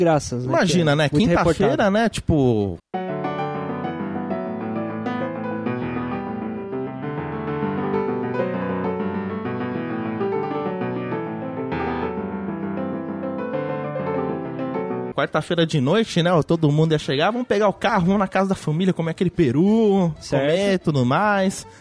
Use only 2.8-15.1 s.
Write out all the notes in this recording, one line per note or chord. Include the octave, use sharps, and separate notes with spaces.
F#3 F#5
D3 E5
D4 F#5
D3 G5
F#2
B3
E3 F#5
G2
B3
F#3 E5
A2
A2
E3 D5
A2
B3
E3 C5
A2
B4
A2
B2 B4
E2
B3
G3 G4
A2
A2
G3
C3
C3
D3
E2
A3
D3 A4
G2
B3
G4
G3 A4
B2
B2
B4
F#3 C5
F#2
B4
F#2
F#3 A4
G2
G2
A3
B2
B2
E3
A2
A2
G3 G4
D3 A4
G4
D4 A4
F#3
B2
D4
E3 A4
A2
C4
C3 A4
E2
G4
B3
F#3 A4
G2
G2
E3
G2
C4
E3
G2
C4
A3 B4
D3 C5
D3 C5
D3 D5
F#2 C5
A4
C4 G4
E3
C3
C4
F#3 A4
B2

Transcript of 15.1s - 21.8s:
quarta-feira de noite, né? Todo mundo ia chegar, vamos pegar o carro, vamos na casa da família, comer aquele peru, Certo. comer tudo mais.